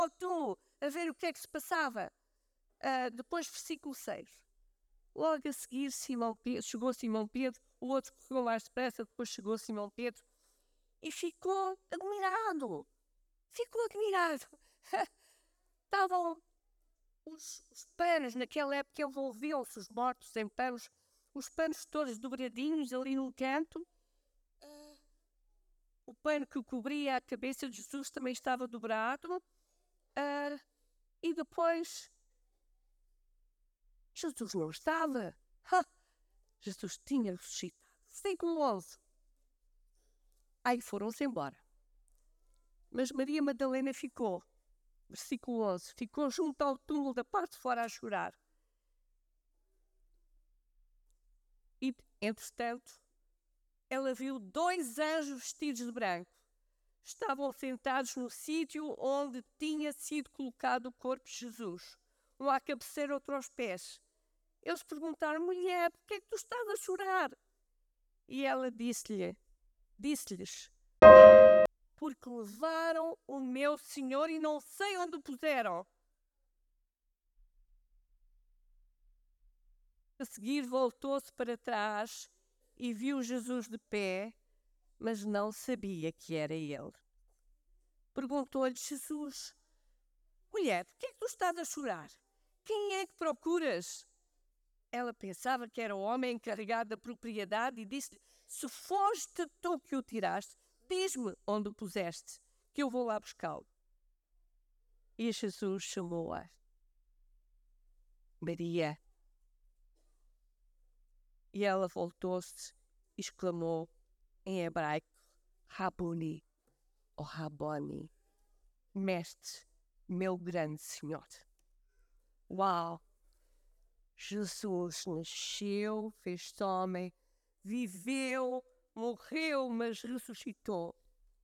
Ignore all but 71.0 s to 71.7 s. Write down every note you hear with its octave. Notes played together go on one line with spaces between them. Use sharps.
C5 D#5